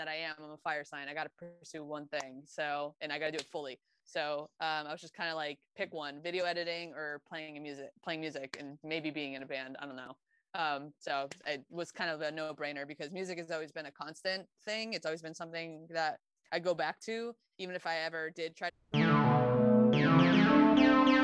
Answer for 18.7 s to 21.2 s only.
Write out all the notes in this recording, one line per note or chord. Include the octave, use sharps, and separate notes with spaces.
D3 A3
E3
D3
B2 B3
A3
D3
C4
E3
F3
G#3
A3 D4
C4
D4
C4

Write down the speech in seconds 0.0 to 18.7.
that i am i'm a fire sign. I got to pursue one thing so and i got to do it fully. So um, i was just kind of like pick one video editing or playing music playing music and maybe being in a band i don't know. Um, so it was kind of a no-brainer because music has always been a constant thing. It's always been something that i go back to even if i ever did try